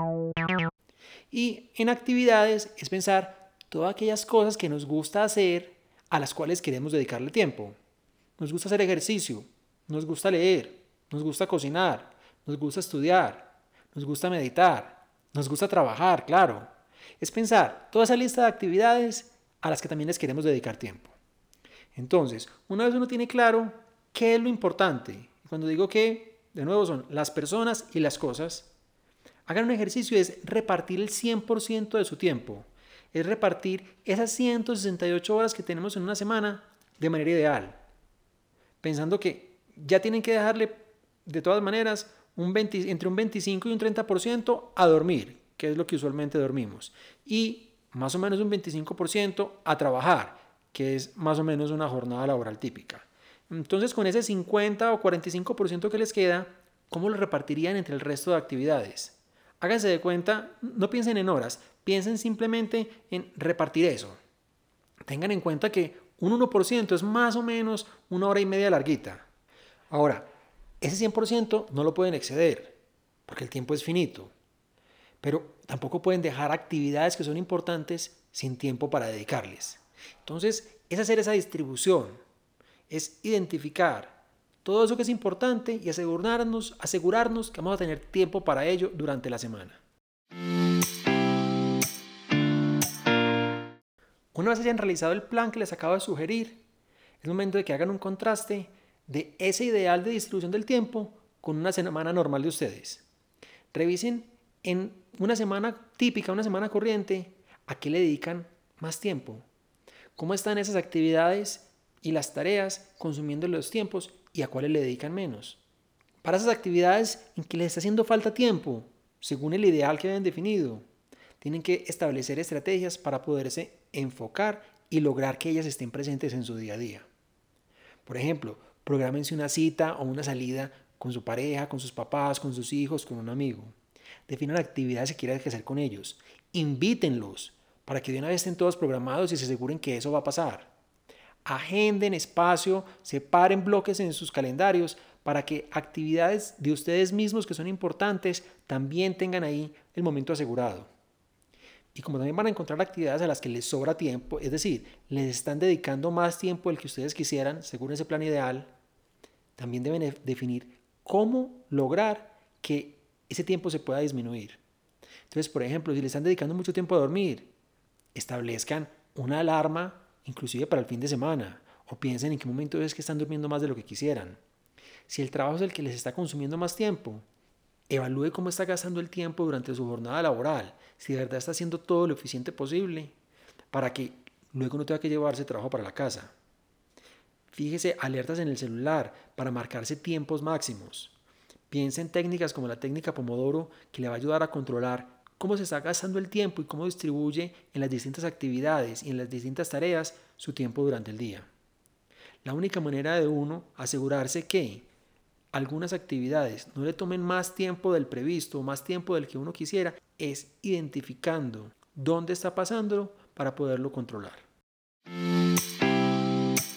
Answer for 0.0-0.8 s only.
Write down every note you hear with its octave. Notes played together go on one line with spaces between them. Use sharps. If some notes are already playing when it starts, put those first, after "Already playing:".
Already playing: E3
E3
F#3
E3